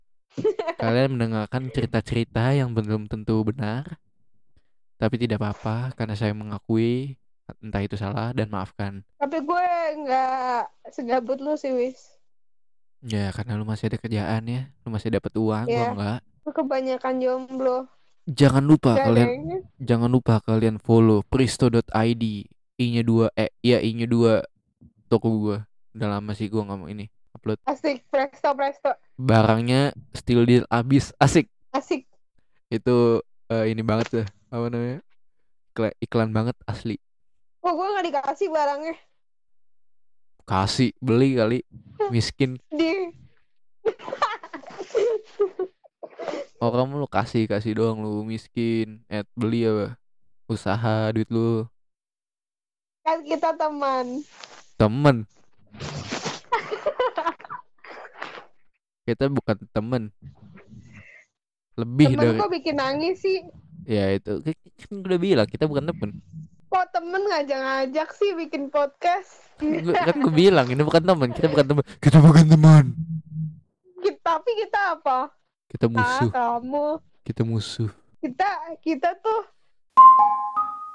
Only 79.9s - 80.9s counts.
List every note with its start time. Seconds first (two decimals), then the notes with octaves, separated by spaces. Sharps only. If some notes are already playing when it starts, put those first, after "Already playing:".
79.97 C6
80.19 G#5
80.57 D#6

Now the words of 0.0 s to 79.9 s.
Kalian mendengarkan cerita-cerita yang belum tentu benar tapi tidak apa-apa karena saya mengakui entah itu salah dan maafkan Tapi gue nggak segabut lu sih Wis. Ya karena lu masih ada kerjaan ya Lu masih dapat uang Gua Iya. enggak Lu kebanyakan jomblo. Jangan lupa Gak kalian deng. Jangan lupa kalian follow Pristo.id I nya 2 Eh iya I nya 2 Toko gua Udah lama sih gua ngomong ini Upload Asik, presto presto. Barangnya still deal abis Asik Asik. Itu eh, ini banget tuh Apa namanya? Ikla- Iklan banget asli. Kok gue nggak dikasih barangnya? Kasih Beli kali. Miskin. Di. Orang lu kasih Kasih doang lu Miskin. Eh beli apa? Usaha duit lu. Kan kita teman. temen kita bukan temen lebih Temen dari kok bikin nangis sih? Ya itu kan udah bilang kita bukan temen Kok temen ngajak-ngajak sih bikin podcast? Kan gue bilang ini bukan temen kita bukan temen kita bukan teman Kita- Tapi kita apa? Kita Ah, musuh, kamu. kita musuh. Kita kita tuh